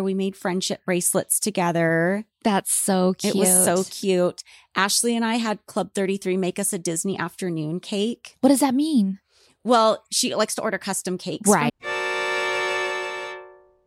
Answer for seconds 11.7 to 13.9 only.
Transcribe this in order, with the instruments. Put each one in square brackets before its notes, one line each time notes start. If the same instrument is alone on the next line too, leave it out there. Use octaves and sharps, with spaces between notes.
[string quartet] F#4 A#4 C5 D5 A5 E6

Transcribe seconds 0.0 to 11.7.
We made friendship bracelets together. That's so cute. It was so cute. Ashley and I had Club 33 make us a Disney afternoon cake. What does that mean? Well, she likes to order custom cakes Right.